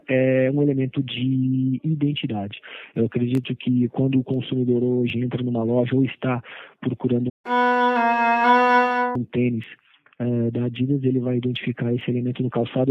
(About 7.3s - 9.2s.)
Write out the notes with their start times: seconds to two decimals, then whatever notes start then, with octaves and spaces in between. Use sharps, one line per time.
7.48 B3
7.96 A#3
8.44 B3